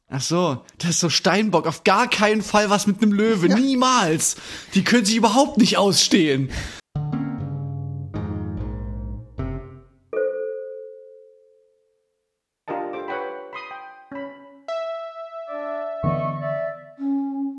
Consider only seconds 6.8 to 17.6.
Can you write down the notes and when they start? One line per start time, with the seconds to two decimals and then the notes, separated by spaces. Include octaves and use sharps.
6.96 D3
7.12 D3 A#3 C4 C#4
7.38 G2 C#3
8.14 F2 G#2 D#3
8.57 A#1 G#2
9.38 F#1 C3
10.13 A4 C5
12.68 D4 F4 G4 A#4 D#5 A5
12.93 G4 A4 C5 D6
13.08 B4 C#5 F#5 G5 B5
13.53 B5 C6 D#6
13.71 G5
14.12 C#4 B5
14.68 E5
15.48 D4 D5
16.04 D3 E3 B3 D5 D#5 C#6
16.41 D5 E5
16.99 C#4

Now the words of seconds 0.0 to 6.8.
Ach so, das ist so Steinbock, auf gar keinen Fall was mit einem Löwe, niemals. Die können sich überhaupt nicht ausstehen.